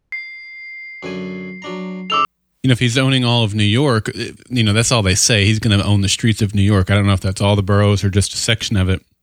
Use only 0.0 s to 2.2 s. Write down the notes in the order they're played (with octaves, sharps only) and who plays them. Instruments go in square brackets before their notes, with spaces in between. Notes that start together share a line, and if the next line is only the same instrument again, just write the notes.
[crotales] C7
[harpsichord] F#2 D3 G#5
F#3 D4 A#5
[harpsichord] C#3 D#4 A4 [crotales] D6 E6 F7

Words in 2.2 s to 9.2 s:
you know, if he's owning all of New York, eh, you know, that's all they say. He's going to own the streets of New York. I don't know if that's all the boroughs or just a section of it.